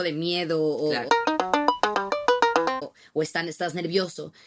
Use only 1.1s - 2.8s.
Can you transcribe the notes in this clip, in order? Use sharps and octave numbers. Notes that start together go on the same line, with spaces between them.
A#4
D#4
F#3
D4
B5
G#3
G3
D5
B4
A#4
E3
C4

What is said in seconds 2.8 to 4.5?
o- o están, estás nervioso.